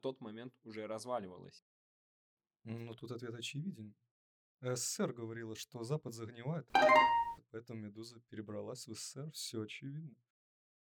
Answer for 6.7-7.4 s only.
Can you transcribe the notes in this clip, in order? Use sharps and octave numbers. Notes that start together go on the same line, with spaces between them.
G5
D#5
C6
A#5